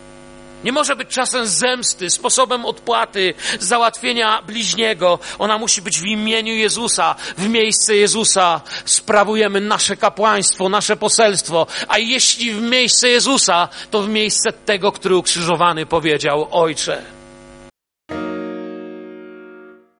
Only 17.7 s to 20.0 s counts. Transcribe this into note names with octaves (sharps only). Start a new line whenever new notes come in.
F#3 A#3 D#4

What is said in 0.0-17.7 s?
Nie może być czasem zemsty, sposobem odpłaty, załatwienia bliźniego. Ona musi być w imieniu Jezusa, w miejsce Jezusa. Sprawujemy nasze kapłaństwo, nasze poselstwo. A jeśli w miejsce Jezusa, to w miejsce tego, który ukrzyżowany powiedział: Ojcze.